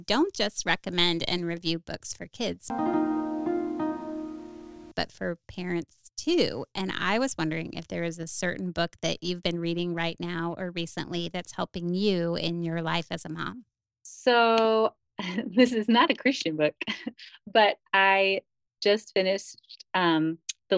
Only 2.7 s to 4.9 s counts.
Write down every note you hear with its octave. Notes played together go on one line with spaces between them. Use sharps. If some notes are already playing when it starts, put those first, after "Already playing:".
Already playing: A#3 C4
D#4
F4
D#4
F4
D#4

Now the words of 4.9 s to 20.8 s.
but for parents too. And I was wondering if there is a certain book that you've been reading right now or recently that's helping you in your life as a mom. So, this is not a Christian book, but I just finished um, the